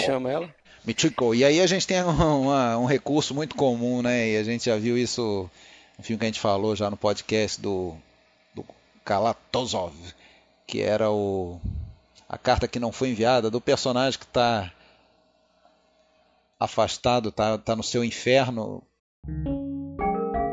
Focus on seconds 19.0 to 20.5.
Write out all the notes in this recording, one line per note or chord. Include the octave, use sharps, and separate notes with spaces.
C#2 D#3
F2 D#3 C#4
F#3 G#3 G#4 G5
A#4
D2 G#4 F5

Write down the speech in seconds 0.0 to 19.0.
ele chama ela. Mítico. E aí a gente tem uma, um recurso muito comum, né? E a gente já viu isso no filme que a gente falou já no podcast do, do Kalatozov, que era o a carta que não foi enviada do personagem que está afastado, está tá no seu inferno